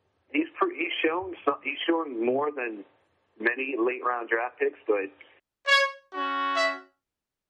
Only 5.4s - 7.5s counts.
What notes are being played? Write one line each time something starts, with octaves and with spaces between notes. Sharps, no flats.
C#5
C#4 F#4
E5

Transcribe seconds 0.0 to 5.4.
he's pre- he's shown some, he's shown more than many late round draft picks, but